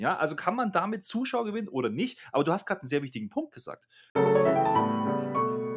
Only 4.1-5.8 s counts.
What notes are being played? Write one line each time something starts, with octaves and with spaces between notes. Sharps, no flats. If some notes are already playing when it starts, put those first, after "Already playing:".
C#3 F#3 A3 A4
A4
C#5
C#3 E3 A3 E5
G5
A5
A2 G3 B3 B5
C#3 G3 B3
B2 A3 C#6